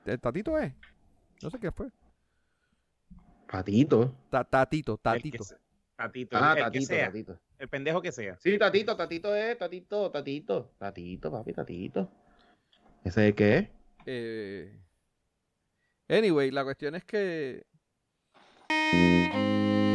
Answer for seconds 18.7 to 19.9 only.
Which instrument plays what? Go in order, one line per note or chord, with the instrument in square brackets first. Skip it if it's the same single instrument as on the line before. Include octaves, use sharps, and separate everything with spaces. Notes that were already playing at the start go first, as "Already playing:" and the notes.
Already playing: [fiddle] D#4
[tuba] F2
[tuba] G#2 [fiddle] C4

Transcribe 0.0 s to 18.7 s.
¿El Tatito es? No sé qué fue. Tatito. tatito, Tatito. Tatito. Ah, el Tatito, Tatito. El pendejo que sea. Sí, Tatito, Tatito es, Tatito, Tatito. Tatito, papi, Tatito. ¿Ese es qué es? Eh, anyway, la cuestión es que